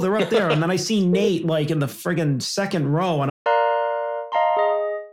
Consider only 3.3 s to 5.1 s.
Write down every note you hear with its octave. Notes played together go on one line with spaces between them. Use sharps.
A#4 D5 F5 A#5 C6 F#6
D#5 F5 A5 A#5 C6
G#4 D#5